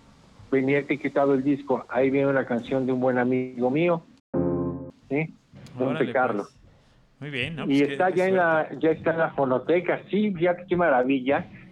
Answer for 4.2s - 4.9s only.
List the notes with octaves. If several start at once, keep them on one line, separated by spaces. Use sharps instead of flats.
F2 C#3 F3 C4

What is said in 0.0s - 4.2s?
venía etiquetado el disco, ahí viene una canción de un buen amigo mío,